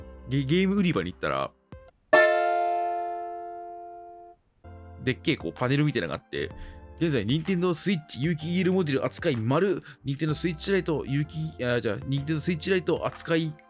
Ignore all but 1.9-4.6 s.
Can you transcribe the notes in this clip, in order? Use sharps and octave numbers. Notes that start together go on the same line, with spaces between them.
F4 A4 D#5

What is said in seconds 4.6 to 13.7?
でっけえこうパネルみたいなのがあって、現在、任天堂スイッチ有機 EL モデル扱い丸、任天堂スイッチライト有機、あ、じゃあ、任天堂スイッチライト扱い